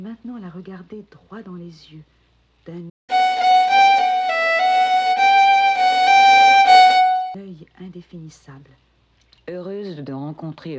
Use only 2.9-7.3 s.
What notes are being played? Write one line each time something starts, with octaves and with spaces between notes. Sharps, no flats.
F#5
F#5
G5
F#5
E5
F#5
G5
F#5
G5
F#5